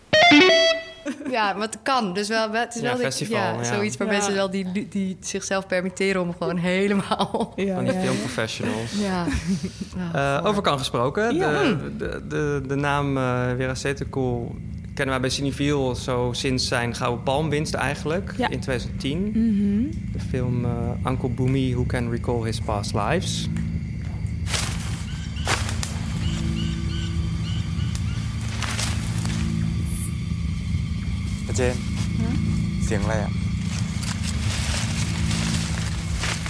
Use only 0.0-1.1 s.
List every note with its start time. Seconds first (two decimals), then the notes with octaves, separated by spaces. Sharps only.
0.14 D#5
0.23 F5
0.32 D4
0.40 F#4
0.49 E5